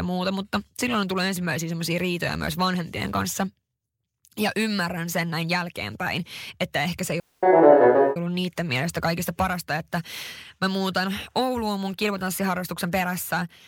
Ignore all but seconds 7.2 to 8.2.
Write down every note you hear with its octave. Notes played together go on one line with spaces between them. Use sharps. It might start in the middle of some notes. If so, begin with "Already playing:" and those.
F#3
E3
D3
C#3
B2
C#3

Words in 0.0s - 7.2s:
muuta, mutta silloin on tullut ensimmäisiä semmoisia riitoja myös vanhempien kanssa– ja ymmärrän sen näin jälkeenpäin, että ehkä se ei